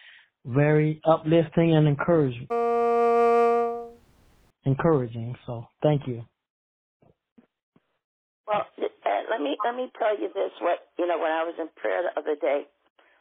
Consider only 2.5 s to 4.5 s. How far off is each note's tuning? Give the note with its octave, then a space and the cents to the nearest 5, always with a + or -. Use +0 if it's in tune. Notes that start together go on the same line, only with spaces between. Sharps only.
A#3 +15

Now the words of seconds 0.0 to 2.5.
very uplifting and encourage,